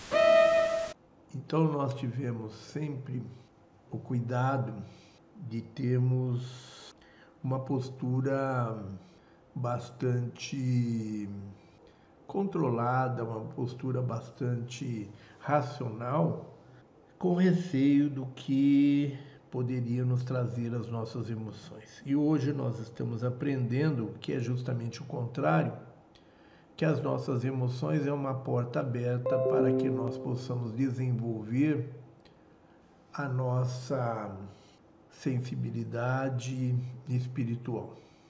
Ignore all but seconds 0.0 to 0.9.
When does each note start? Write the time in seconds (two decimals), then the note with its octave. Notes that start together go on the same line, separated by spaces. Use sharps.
0.12 D#5 E5